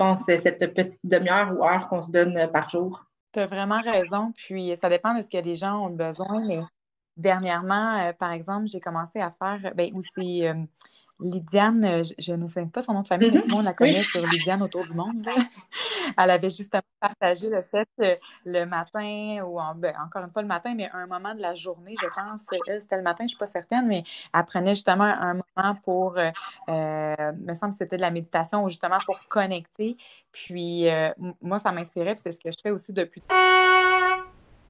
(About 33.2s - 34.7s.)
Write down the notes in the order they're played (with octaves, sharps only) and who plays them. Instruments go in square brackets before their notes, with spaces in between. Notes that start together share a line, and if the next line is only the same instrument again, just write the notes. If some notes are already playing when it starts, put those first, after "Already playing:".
[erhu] F#4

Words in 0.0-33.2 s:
pense, cette petite demi-heure ou heure qu'on se donne par jour. Tu as vraiment raison, puis ça dépend de ce que les gens ont besoin, mais dernièrement, euh, par exemple, j'ai commencé à faire, ben, euh, Lydiane, euh, je, ne sais pas son nom de famille, mais tout le monde la connaît sur Lydiane autour du monde. Elle avait justement partagé le fait que le matin, ou ben, encore une fois le matin, mais un moment de la journée, je pense, elle, c'était le matin, je ne suis pas certaine, mais elle prenait justement un moment pour, euh, euh me semble que c'était de la méditation, ou justement pour connecter. Puis euh, moi, ça m'inspirait, puis c'est ce que je fais aussi depuis